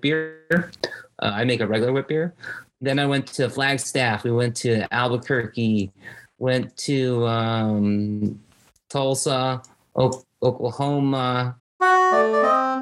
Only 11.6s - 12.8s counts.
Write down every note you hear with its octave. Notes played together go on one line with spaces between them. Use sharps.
F#4 F#5
A3 D5
D5
C4 D#5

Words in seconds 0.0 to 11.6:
beer. Uh, I make a regular wit beer. Then I went to Flagstaff. We went to Albuquerque, went to um, Tulsa, o- Oklahoma.